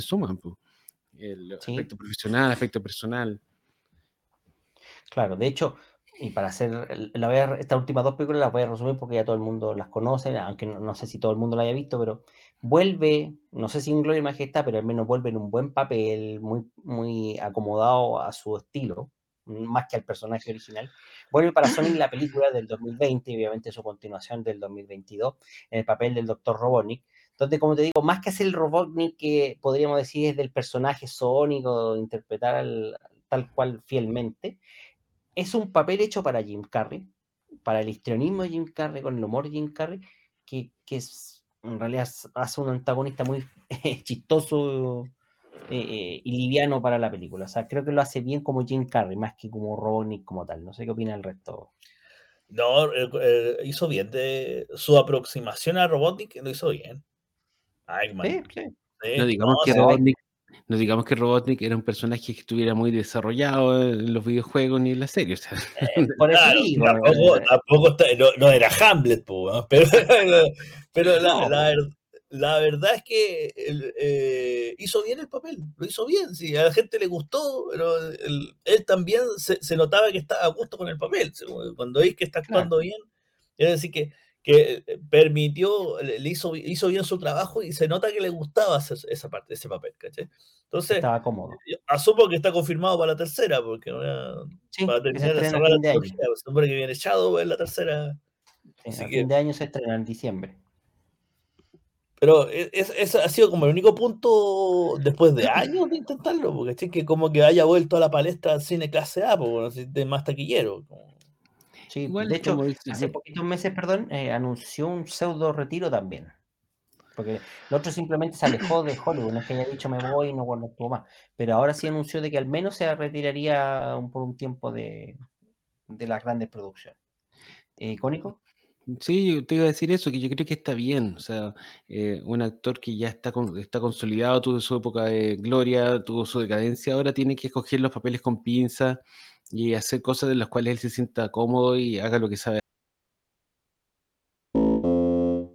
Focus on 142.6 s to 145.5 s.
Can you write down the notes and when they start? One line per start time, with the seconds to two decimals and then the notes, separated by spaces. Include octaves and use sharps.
144.54 A1
144.83 F2